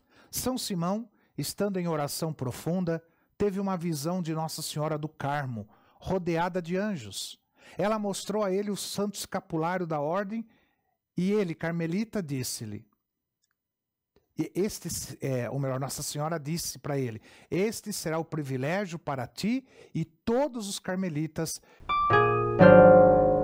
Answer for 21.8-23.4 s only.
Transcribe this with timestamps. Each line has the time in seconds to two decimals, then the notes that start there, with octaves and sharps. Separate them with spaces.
21.89 D6
22.10 A#2 G#4
22.23 D#6
22.59 G#1 F#3 D4 C5 F6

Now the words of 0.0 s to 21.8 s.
São Simão, estando em oração profunda, teve uma visão de Nossa Senhora do Carmo, rodeada de anjos. Ela mostrou a ele o santo escapulário da ordem e ele, carmelita, disse-lhe: este, é, ou melhor, Nossa Senhora disse para ele: Este será o privilégio para ti e todos os carmelitas.